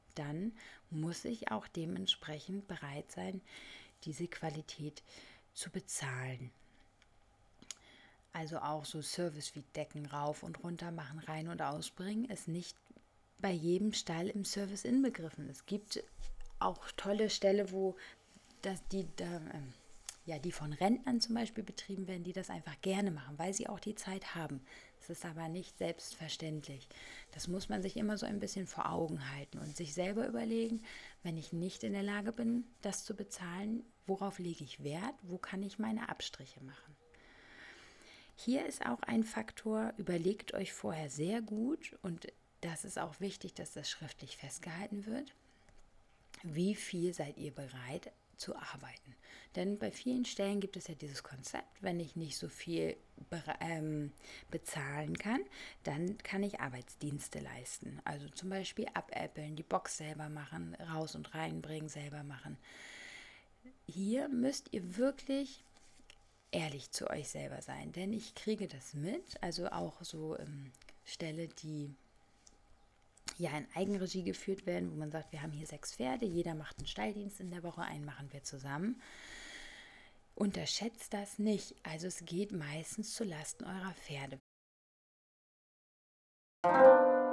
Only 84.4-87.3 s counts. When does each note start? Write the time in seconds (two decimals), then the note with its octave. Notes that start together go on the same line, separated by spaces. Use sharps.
86.64 F3
86.69 D#4
86.74 C4
86.79 B3
86.84 D4